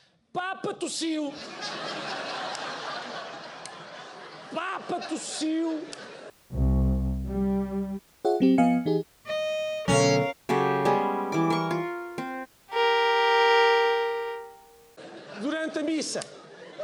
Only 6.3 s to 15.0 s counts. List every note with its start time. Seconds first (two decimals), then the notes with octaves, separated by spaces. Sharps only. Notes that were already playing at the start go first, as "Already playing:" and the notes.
6.53 C2
7.28 G3
8.25 F4 G#4 C#5 E5 F#5
8.40 F#3 C4 G4
8.58 F3 B3 D#5 F5 G#5 C#7
8.85 E3 D#4 G4 G#4
9.26 D#5
9.88 B2 D3 F#3 C#4 A4 A#4 F5
10.49 C#3 F#3 G4 A4
10.85 G3 G#3 B3 C#4
11.32 E3 D6
11.50 A#4 C#6
11.71 F4
12.18 C4
12.72 G4 A#4